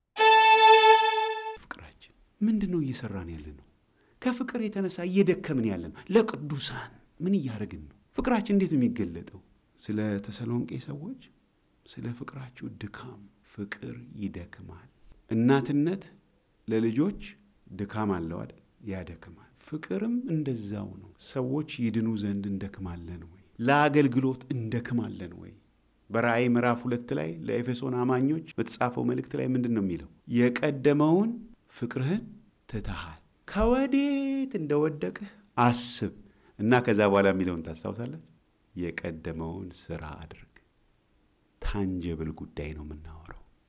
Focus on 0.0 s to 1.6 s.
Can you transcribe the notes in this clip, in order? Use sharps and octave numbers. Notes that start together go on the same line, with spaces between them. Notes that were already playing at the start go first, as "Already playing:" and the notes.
A4 A5